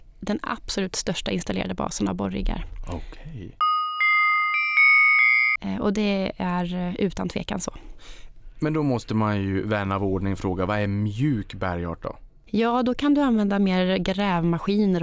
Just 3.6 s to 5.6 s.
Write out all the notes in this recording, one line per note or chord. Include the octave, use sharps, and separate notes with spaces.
D#6
C7
D7
C#7
C7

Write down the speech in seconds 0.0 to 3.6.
den absolut största installerade basen av borriggar. Okej.